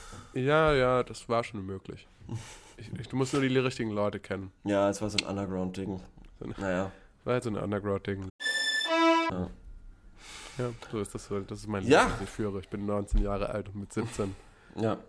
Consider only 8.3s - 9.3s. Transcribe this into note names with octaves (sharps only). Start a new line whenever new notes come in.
A6
E4